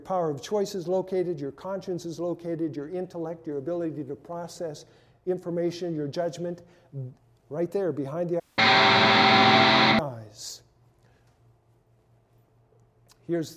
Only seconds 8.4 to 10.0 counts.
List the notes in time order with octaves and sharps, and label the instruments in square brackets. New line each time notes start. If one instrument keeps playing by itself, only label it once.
[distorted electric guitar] A2 C3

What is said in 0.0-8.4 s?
power of choice is located, your conscience is located, your intellect, your ability to process information, your judgment, right there behind the